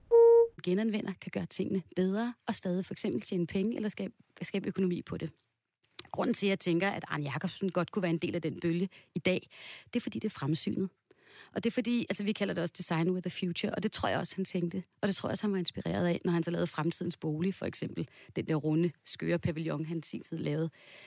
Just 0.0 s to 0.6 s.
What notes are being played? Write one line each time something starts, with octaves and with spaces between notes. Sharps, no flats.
A#4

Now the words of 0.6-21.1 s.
genanvender, kan gøre tingene bedre, og stadig for eksempel tjene penge, eller skabe, skabe økonomi på det. Grunden til, at jeg tænker, at Arne Jacobsen godt kunne være en del af den bølge i dag, det er fordi, det er fremsynet. Og det er fordi, altså vi kalder det også Design with the Future, og det tror jeg også, han tænkte. Og det tror jeg også, han var inspireret af, når han så lavede Fremtidens Bolig, for eksempel. Den der runde, skøre pavillon, han sin tid lavede.